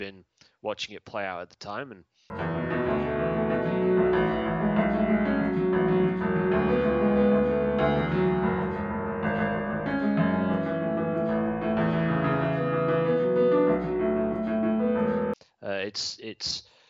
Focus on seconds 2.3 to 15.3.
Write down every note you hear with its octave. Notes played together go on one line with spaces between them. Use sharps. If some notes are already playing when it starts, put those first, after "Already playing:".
Already playing: F#1
E2
B2
B2
D2
A3
E3
A3
B2
F#3
F#3
B1
A1
E3
A1
G#3
B1
A2
G#3
C#4
F#3
F#3
A1
F#3
F#3
E1
F#3
D2
B3
C#2
G#3
B3
D2
A3
A3
D2
E2
F#3
F#3
F#1
E1
E1
E1
E1
G#1
G#1
G#1
G#1
C#4
G#3
F#2
C#4
E3
E3
A2
E3
A2
A1
A1
A2
E2
E3
C#3
C#3
E3
B3
E3
E3
B3
F#3
B3
D4
B1
F#3
A2
A2
A2
A2
A2
B3
E1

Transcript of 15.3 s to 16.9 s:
uh, it's it's